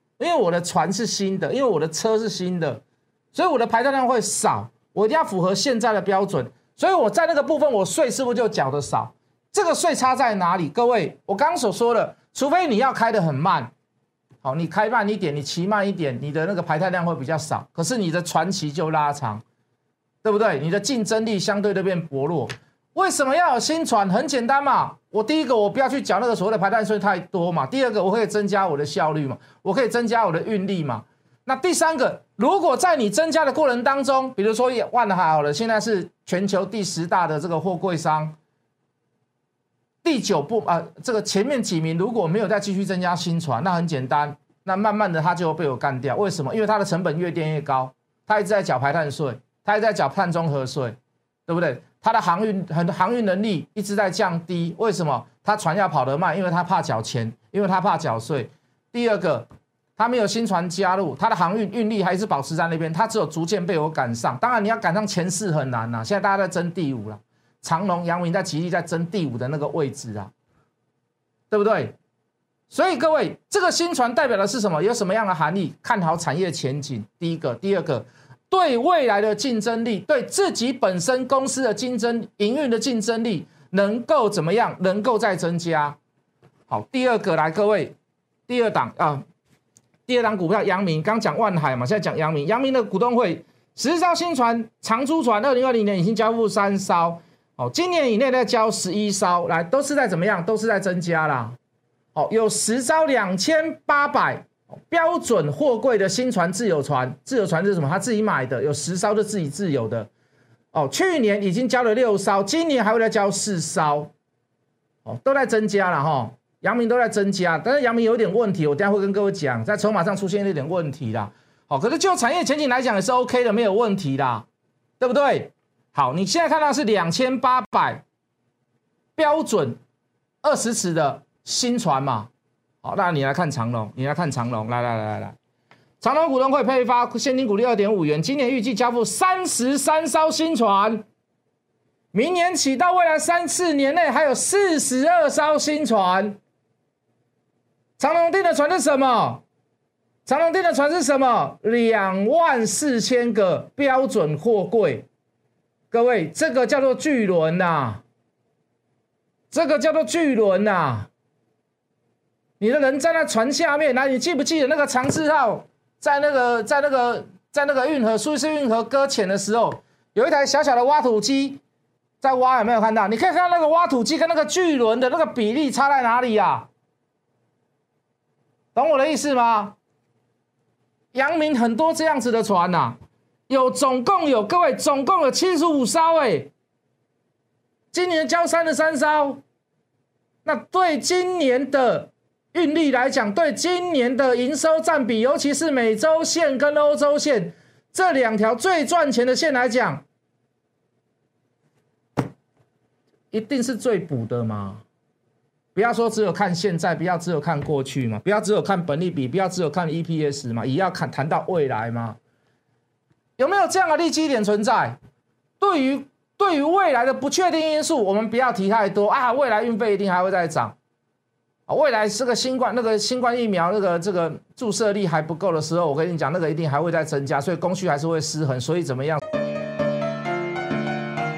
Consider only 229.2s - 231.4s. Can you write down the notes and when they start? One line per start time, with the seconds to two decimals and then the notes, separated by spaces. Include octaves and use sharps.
229.22 D#5
229.33 D2 D5
229.55 D#5
229.79 D2 D5
230.02 E5
230.25 F3 F5
230.56 F#5
230.70 D2
230.87 F#5
231.17 D#3 F5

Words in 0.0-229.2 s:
因为我的船是新的，因为我的车是新的，所以我的排碳量会少，我一定要符合现在的标准，所以我在那个部分我税是不是就缴的少？这个税差在哪里？各位，我刚刚所说的，除非你要开得很慢，好，你开慢一点，你骑慢一点，你的那个排碳量会比较少，可是你的船期就拉长，对不对？你的竞争力相对的变薄弱。为什么要有新船？很简单嘛，我第一个我不要去缴那个所谓的排碳税太多嘛，第二个我可以增加我的效率嘛，我可以增加我的运力嘛。那第三个，如果在你增加的过程当中，比如说万海好了，现在是全球第十大的这个货柜商，第九部啊，这个前面几名如果没有再继续增加新船，那很简单，那慢慢的它就会被我干掉。为什么？因为它的成本越垫越高，它一直在缴排碳税，它一直在缴碳中和税，对不对？它的航运很航运能力一直在降低，为什么？它船要跑得慢，因为它怕缴钱，因为它怕缴税。第二个，它没有新船加入，它的航运运力还是保持在那边，它只有逐渐被我赶上。当然，你要赶上前四很难呐。现在大家在争第五了，长隆、阳明在极力在争第五的那个位置啊，对不对？所以各位，这个新船代表的是什么？有什么样的含义？看好产业前景。第一个，第二个。对未来的竞争力，对自己本身公司的竞争营运的竞争力，能够怎么样？能够再增加。好，第二个来，各位，第二档啊，第二档股票，阳明刚讲万海嘛，现在讲阳明，阳明的股东会十艘新船长租船，二零二零年已经交付三艘，哦，今年以内再交十一艘，来，都是在怎么样？都是在增加啦。哦，有十艘两千八百。标准货柜的新船自有船，自有船是什么？他自己买的，有十艘是自己自由的。哦，去年已经交了六艘，今年还会再交四艘。哦，都在增加了哈，阳明都在增加，但是阳明有点问题，我等下会跟各位讲，在筹码上出现一点问题啦。好，可是就产业前景来讲也是 OK 的，没有问题啦，对不对？好，你现在看到是两千八百标准二十尺的新船嘛？好，那你来看长隆，你来看长隆，来来来来来，长隆股东会配发现金股利二点五元，今年预计交付三十三艘新船，明年起到未来三四年内还有四十二艘新船。长隆订的船是什么？长隆订的船是什么？两万四千个标准货柜，各位，这个叫做巨轮呐，这个叫做巨轮呐。你的人站在船下面，来，你记不记得那个长治号在那个在那个在那个运河苏伊士运河搁浅的时候，有一台小小的挖土机在挖，有没有看到？你可以看到那个挖土机跟那个巨轮的那个比例差在哪里呀？懂我的意思吗？阳明很多这样子的船呐，有总共有各位总共有七十五艘哎，今年交三十三艘，那对今年的。运力来讲，对今年的营收占比，尤其是美洲线跟欧洲线这两条最赚钱的线来讲，一定是最补的嘛？不要说只有看现在，不要只有看过去嘛，不要只有看本利比，不要只有看 EPS 嘛，也要看谈到未来嘛？有没有这样的利基点存在？对于对于未来的不确定因素，我们不要提太多啊，未来运费一定还会再涨啊。未来这个新冠那个新冠疫苗那个这个注射力还不够的时候，我跟你讲，那个一定还会再增加，所以供需还是会失衡，所以怎么样？